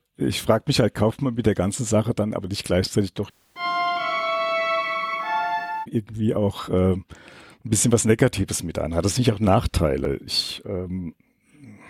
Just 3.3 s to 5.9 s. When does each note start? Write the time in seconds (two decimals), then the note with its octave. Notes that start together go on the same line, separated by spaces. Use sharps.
3.58 F5 C6
3.99 E5 C#6
4.40 C#6
5.22 F5 A5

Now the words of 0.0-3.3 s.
ich frage mich halt, kauft man mit der ganzen Sache dann aber nicht gleichzeitig doch